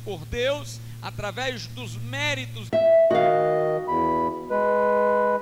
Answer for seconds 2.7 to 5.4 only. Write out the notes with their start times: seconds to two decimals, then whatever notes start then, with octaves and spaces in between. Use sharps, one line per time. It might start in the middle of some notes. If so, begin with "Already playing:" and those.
2.73 E5
3.11 D#3 F#4 D#5 F5
3.88 E2 B5
4.50 G#3 B4